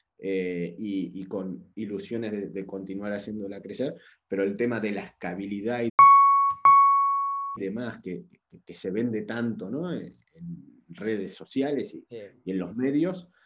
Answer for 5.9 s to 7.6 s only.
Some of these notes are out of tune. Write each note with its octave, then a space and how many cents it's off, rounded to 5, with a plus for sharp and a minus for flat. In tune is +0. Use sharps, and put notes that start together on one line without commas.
C#6 +5
C#6 +5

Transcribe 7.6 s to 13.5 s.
demás, que, se vende tanto ¿no? en, redes sociales y, en los medios,